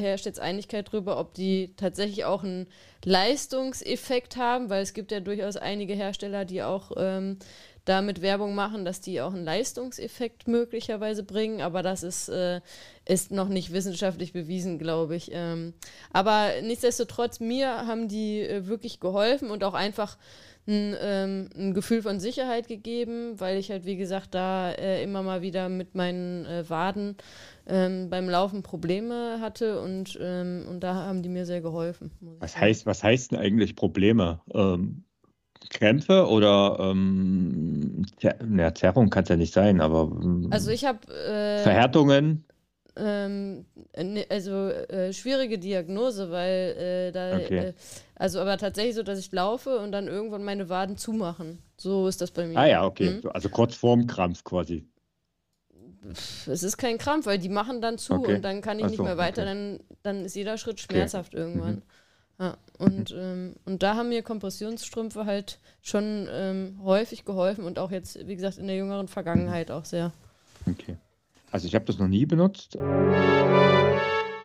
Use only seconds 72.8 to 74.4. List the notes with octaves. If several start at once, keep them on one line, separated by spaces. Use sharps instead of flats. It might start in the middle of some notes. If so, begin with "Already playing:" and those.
Already playing: F#2 C#3 G3
A4 C#5
B4 D5
A4 C#5